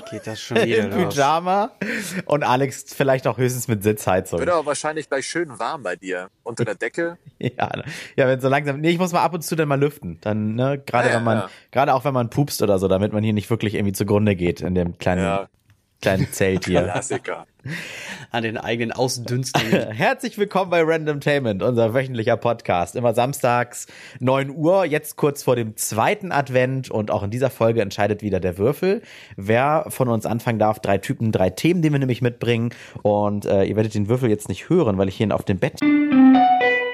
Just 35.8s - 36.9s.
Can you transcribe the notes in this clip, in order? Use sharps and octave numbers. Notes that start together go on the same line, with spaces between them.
D4
C4
F#5
B4